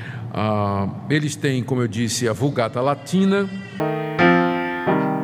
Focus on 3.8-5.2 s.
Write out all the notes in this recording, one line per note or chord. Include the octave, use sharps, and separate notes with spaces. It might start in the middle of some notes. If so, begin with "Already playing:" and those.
Already playing: D#3 A3 D#4
F3 C4 F4
C3 D#3 G3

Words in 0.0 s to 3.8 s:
Ah, eles têm, como eu disse, a Vulgata Latina,